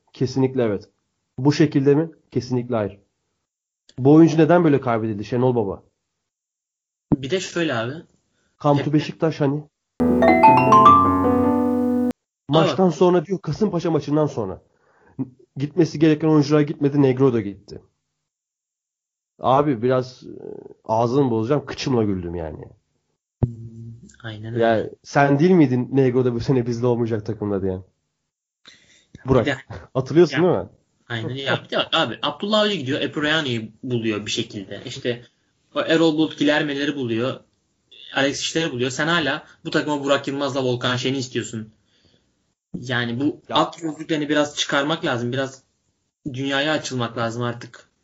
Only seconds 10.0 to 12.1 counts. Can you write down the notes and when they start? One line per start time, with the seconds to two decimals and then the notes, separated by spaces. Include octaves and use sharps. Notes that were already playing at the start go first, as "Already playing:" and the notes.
Already playing: E2 A3 B3
10.09 F#3
10.22 E5
10.28 E4 F#5
10.43 C3 A5
10.57 B5
10.67 A3
10.72 C6
10.85 F#2 D6
11.05 F#2
11.24 B3
11.43 D4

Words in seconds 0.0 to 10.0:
Kesinlikle evet. Bu şekilde mi? Kesinlikle hayır. Bu oyuncu neden böyle kaybedildi Şenol Baba? Bir de şöyle abi. Pepe. Beşiktaş hani.